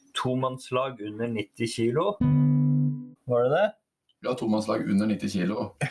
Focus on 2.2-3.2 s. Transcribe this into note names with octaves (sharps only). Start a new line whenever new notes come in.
D3 B3